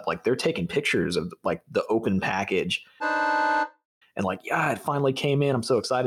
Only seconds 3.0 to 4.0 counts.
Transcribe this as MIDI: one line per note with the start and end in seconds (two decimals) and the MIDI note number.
3.01 3.62 62
3.01 3.62 63
3.01 3.62 71
3.01 3.62 72
3.01 3.62 81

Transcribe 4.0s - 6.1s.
and like yeah it finally came in. I'm so excited.